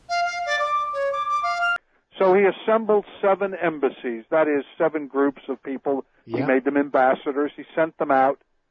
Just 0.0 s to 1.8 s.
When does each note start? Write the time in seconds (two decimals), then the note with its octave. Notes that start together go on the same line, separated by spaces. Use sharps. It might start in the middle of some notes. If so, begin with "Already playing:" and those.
0.09 F5
0.25 F5
0.46 D5
0.59 D6
0.93 C#5
1.12 D6
1.29 D6
1.43 F5
1.61 F6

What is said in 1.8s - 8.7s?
so he assembled seven embassies. That is, seven groups of people. He made them ambassadors. He sent them out